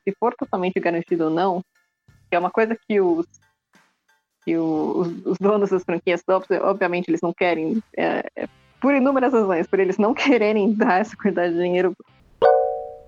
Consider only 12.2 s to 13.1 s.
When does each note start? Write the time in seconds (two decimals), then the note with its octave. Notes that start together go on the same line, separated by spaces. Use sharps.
12.42 A#4 C5 D5 F#5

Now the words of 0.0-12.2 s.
Se for totalmente garantido ou não, é uma coisa que os que os, os, donos das franquias obviamente, eles não querem, é, é, por inúmeras razões, por eles não quererem dar essa quantidade de dinheiro